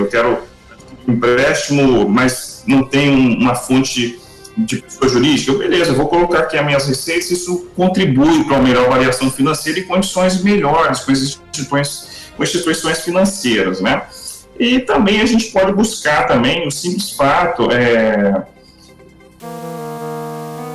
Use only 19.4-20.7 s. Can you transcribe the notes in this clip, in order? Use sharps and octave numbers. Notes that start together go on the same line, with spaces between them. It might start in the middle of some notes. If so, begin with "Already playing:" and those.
E3 A#3
E3
D#3
D#3
B3